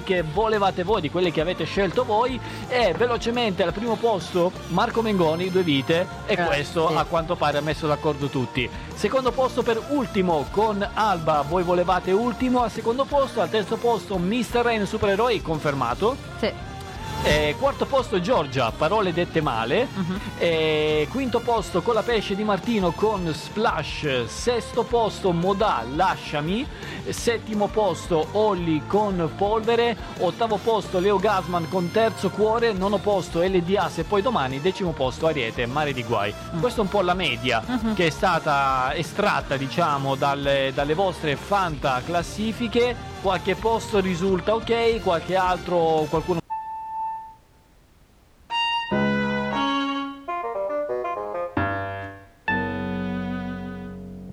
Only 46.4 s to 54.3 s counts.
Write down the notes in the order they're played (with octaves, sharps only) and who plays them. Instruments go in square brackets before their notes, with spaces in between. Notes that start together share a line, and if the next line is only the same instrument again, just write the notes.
[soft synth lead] A5
[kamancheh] A#5
[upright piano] C#2 [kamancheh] B4
[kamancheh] C#4 C#5 [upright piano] A#5
[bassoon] F4
A#3
G3
D4
B2
F4
G#2
F3
[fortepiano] G2
[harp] F#1 G#4 [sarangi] B3 [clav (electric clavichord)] A5